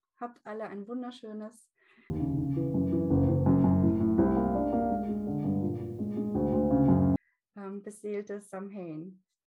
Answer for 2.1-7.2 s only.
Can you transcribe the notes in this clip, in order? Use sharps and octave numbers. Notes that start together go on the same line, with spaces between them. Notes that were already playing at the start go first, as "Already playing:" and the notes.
Already playing: F1 D#2
C#3
C#3
E3
F#2
E3
F#1
F#1
F#2
F#2
A2
A2
C2
A#3
D4
A#3
G#3
G#3
D3
G2
A#2
A#2
G#3
G#3
D2
D2
C#3
F#2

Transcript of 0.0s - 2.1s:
habt alle ein wunderschönes,